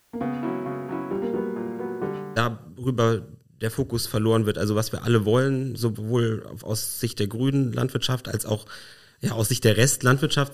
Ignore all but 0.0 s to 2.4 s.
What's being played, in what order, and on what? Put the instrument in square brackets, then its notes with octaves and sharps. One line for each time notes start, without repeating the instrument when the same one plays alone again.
[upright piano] A#3
[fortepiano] C#3 [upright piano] B3
[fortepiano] F#3 C#4 E4
C#3
F#3 C#4 E4
[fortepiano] A#2 [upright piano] G3
[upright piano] A#3
[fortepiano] F#3 B3 [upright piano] G3
[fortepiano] A#2
F#3 B3
[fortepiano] D3 [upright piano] G3